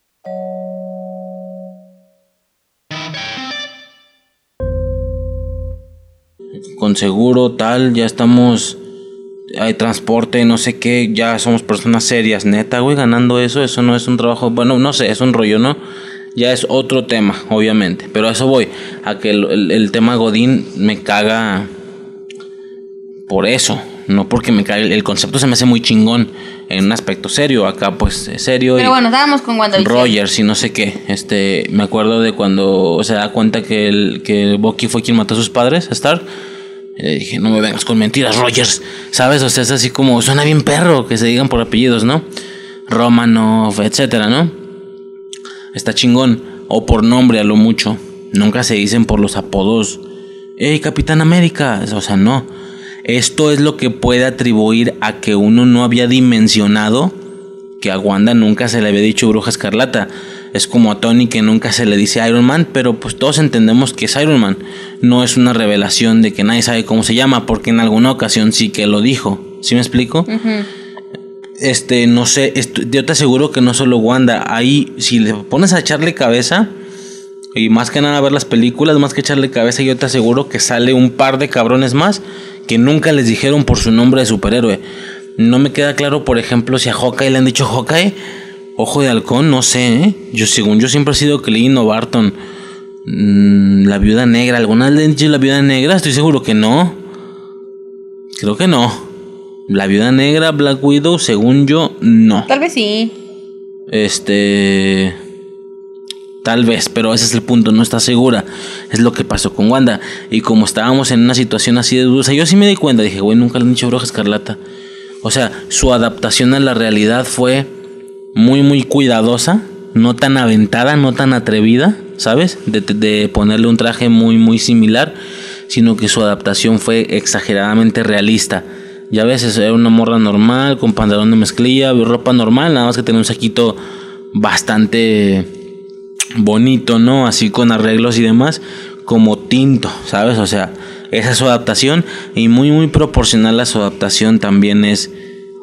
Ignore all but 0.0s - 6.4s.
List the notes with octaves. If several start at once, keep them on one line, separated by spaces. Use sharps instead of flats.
F#3 C#5 D#5 F#5
D#3 E4
C#5 G5
C4
D5
G1 E2 C5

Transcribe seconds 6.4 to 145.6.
con seguro, tal, ya estamos. Hay transporte, no sé qué, ya somos personas serias, neta, güey, ganando eso, eso no es un trabajo, bueno, no sé, es un rollo, ¿no? Ya es otro tema, obviamente, pero a eso voy, a que el, el tema Godín me caga por eso, no porque me cae el concepto se me hace muy chingón en un aspecto serio, acá pues serio. Pero bueno, estábamos con WandaVision. Rogers y no sé qué, este, me acuerdo de cuando se da cuenta que el que Bucky fue quien mató a sus padres, a Stark, Y le dije, no me vengas con mentiras, Rogers. ¿Sabes? O sea, es así como, suena bien perro que se digan por apellidos, ¿no? Romanov, etcétera, ¿no? Está chingón. O por nombre a lo mucho. Nunca se dicen por los apodos. ¡Ey, Capitán América! O sea, no. Esto es lo que puede atribuir a que uno no había dimensionado que a Wanda nunca se le había dicho bruja escarlata. Es como a Tony que nunca se le dice Iron Man, pero pues todos entendemos que es Iron Man. No es una revelación de que nadie sabe cómo se llama, porque en alguna ocasión sí que lo dijo. ¿Sí me explico? Este, no sé, yo te aseguro que no solo Wanda. Ahí, si le pones a echarle cabeza, y más que nada ver las películas, más que echarle cabeza, yo te aseguro que sale un par de cabrones más que nunca les dijeron por su nombre de superhéroe. No me queda claro, por ejemplo, si a Hawkeye le han dicho Hawkeye, Ojo de Halcón, no sé, ¿eh? Yo, según yo, siempre he sido Clean o Barton. Mm, la viuda negra, ¿alguna vez le han dicho la viuda negra? Estoy seguro que no. Creo que no. La viuda negra, Black Widow, según yo, no. Tal vez sí. Este. Tal vez, pero ese es el punto, no está segura. Es lo que pasó con Wanda. Y como estábamos en una situación así de dudosa, yo sí me di cuenta, dije, güey, nunca le han dicho Bruja Escarlata. O sea, su adaptación a la realidad fue muy, muy cuidadosa, no tan aventada, no tan atrevida, ¿sabes? De, de, ponerle un traje muy, muy similar, sino que su adaptación fue exageradamente realista. Ya ves, era una morra normal, con pantalón de mezclilla, ropa normal, nada más que tenía un saquito bastante bonito, ¿no? Así con arreglos y demás, como tinto, ¿sabes? O sea, esa es su adaptación y muy, muy proporcional a su adaptación también es